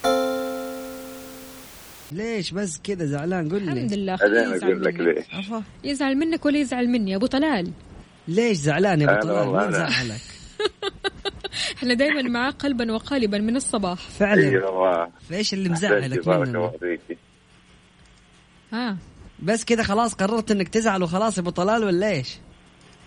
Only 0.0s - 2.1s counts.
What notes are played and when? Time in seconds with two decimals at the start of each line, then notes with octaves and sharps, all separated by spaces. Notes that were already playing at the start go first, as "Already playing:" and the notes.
0.04 C4 A4 F5